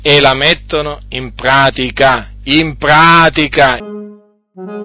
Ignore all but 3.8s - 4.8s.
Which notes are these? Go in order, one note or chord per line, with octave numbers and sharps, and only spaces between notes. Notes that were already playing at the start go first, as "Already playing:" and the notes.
Already playing: G#3
F#3
G#3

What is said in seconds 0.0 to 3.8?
e la mettono in pratica, in pratica,